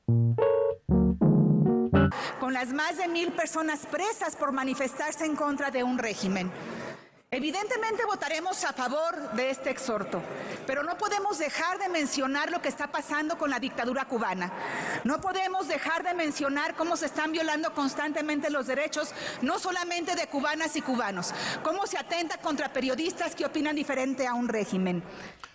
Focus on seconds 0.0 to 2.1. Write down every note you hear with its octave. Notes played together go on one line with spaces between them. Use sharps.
A#2
A4 A#4 C#5
D2 F#3 A#3
D3 D#3 F3 G#3 A#3
A#3 F#4
F2 D3 G3 C#4 E6 F#6